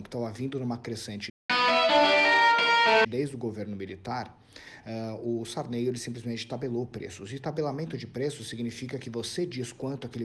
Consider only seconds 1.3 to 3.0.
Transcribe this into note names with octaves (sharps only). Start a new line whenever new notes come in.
B3
E5
D4
G4
A#4
A#4
A3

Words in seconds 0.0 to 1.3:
que estava vindo numa crescente